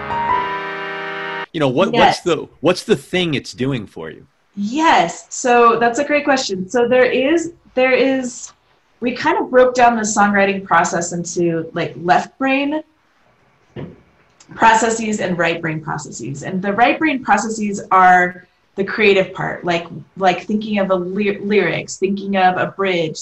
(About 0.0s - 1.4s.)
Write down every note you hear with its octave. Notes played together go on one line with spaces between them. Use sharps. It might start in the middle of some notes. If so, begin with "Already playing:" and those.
Already playing: D#2 C#3 G#3
A#5
E3 G3 B3 D#4 A#4 B5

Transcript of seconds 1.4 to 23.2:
you know what, yes. what's the what's the thing it's doing for you yes so that's a great question. So there is there is we kind of broke down the songwriting process into like left brain processes and right brain processes. And the right brain processes are the creative part like like thinking of a ly- lyrics thinking of a bridge